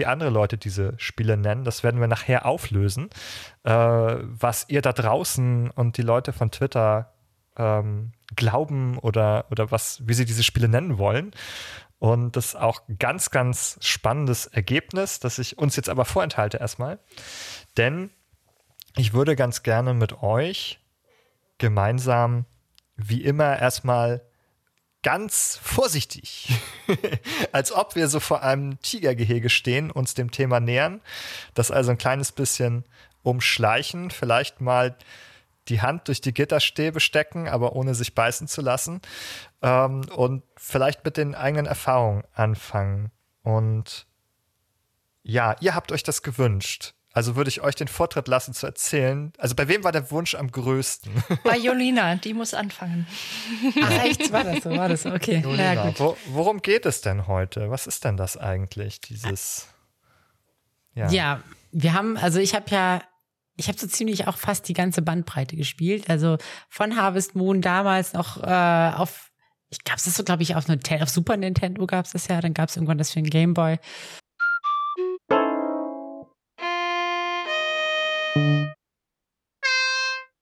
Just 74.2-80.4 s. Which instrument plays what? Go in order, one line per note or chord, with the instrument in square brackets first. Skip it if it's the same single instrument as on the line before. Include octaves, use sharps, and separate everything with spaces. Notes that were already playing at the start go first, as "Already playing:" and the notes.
[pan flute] F6
D6
F#4
[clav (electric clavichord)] C#4 E4 [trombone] D#4 [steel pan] A4 C#5 [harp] C5
[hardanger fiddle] F4
D#5
[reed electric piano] D3
[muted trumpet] C5